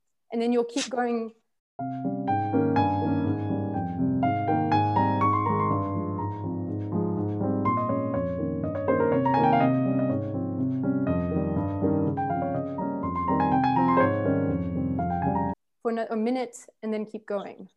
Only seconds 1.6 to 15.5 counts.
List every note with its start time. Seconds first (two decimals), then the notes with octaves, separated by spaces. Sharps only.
1.79 C3 F5
2.04 G3 C#4
2.28 G#2 G5
2.53 D#3 A#3 C#4
2.76 G2 G#5
3.01 D#3 A#3 C#4
3.25 G#2
3.50 G3 A#3 C#4
3.74 F2 G5
3.98 C3 G3
4.23 G#2 F5
4.48 D#3 A#3 G5
4.72 G#2 G#5
4.96 G3 C4 A#5
5.21 G#2 C#6
5.33 C6
5.46 D#3 G#3 A#5
5.60 C6
5.70 G2
5.94 F3 G#3
6.18 G#2 A#5
6.44 F3 C4
6.68 G#2
6.92 F3 G#3
7.17 G#2
7.41 G3 C4
7.65 A#2 C6
7.77 D#5
7.89 G#3 C#4 C#5
8.14 F2 C#5
8.38 D#3 A#3 C#4
8.62 G2 D#5
8.75 C#5
8.88 D#3 A#3 C#4 C5
9.00 A#4
9.12 C3 C#5
9.25 A#5
9.34 D#3 A#3 G#5
9.43 G5
9.53 F5
9.60 C3 D#5
9.86 G3 C#4
9.99 D#5
10.09 G#2 C#5
10.34 F3 C4
10.58 C3
10.83 G3 C#4
11.07 F2 D#5
11.31 D#3
11.36 G3
11.56 G2
11.81 D#3 G3 C#4
12.06 C#3
12.17 G5
12.29 F3 C4 F5
12.42 C#5
12.54 C#3 D#5
12.78 G3 A#3 C#4 A#5
13.03 F2 C6
13.16 C6
13.27 D#3 G3 C4 A#5
13.40 G#5
13.51 C3 G5
13.64 G#5
13.75 F3 C4 A#5
13.88 C6
13.97 C5
14.00 G#2 C#5
14.25 D#3 G3 C#4
14.49 F2
14.73 C3 D#3 G3 C4
14.98 F2 F5
15.10 G5
15.22 C#3 G3 G#5
15.35 A#5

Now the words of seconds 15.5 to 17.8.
for a minute and then keep going.